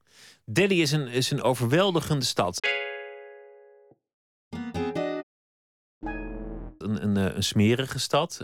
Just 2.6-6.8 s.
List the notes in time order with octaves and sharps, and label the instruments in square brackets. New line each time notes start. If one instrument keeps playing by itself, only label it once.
[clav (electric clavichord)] G#4 B4 C#5 F5
[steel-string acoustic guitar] A#3 B3
B3 C4 G#4
D4 F#4 D#5
[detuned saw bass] E1 [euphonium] A2 [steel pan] D#4 G#5